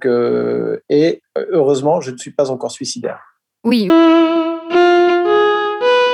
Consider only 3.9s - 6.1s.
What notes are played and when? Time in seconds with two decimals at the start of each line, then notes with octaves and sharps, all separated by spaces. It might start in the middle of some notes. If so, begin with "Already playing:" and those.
Already playing: E4
4.72 F4
5.27 G#4
5.82 B4